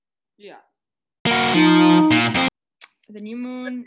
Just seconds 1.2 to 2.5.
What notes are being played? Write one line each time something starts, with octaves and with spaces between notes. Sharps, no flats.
A#3 F#4
F3 D#4
A#2
F2 C4